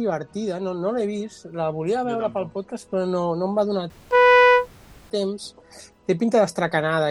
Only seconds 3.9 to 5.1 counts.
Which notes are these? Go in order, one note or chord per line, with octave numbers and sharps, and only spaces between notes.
B4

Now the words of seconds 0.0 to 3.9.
divertida, no, no l'he vist, la volia veure pel podcast, però no, no em va donar